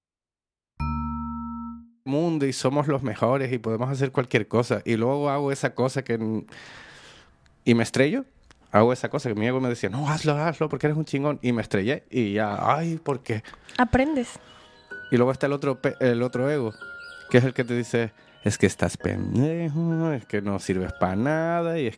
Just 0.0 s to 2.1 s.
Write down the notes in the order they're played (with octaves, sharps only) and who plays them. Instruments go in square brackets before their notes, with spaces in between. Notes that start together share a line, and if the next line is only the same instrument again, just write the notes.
[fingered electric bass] D2 [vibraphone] A#3 E6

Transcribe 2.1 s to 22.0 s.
mundo y somos los mejores y podemos hacer cualquier cosa. Y luego hago esa cosa que y me estrello, hago esa cosa que mi ego me decía, no, hazlo, hazlo, porque eres un chingón. Y me estrellé y ya, ay, ¿por qué? Aprendes. Y luego está el otro, el otro ego, que es el que te dice, es que estás pendejo, es que no sirves para nada y es